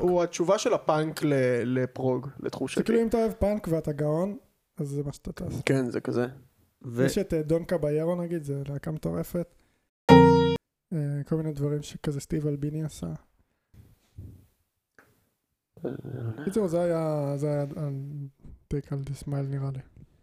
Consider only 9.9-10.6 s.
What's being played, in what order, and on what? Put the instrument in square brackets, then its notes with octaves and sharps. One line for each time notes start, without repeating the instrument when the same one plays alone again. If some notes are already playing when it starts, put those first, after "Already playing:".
[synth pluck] F2 D3 F3 C4 [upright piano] A#4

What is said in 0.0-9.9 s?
הוא התשובה של הפאנק ל prog, זה לתחושתי. כאילו אם אתה אוהב פאנק ואתה גאון, אז זה מה שאתה תעשה. כן, זה כזה. ו- יש את אה, Don Caballero נגיד, זה להקה מטורפת.